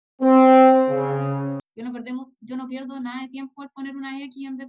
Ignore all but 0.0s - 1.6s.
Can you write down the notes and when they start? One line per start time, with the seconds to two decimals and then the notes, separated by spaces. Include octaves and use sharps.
0.21 C4
0.89 C#3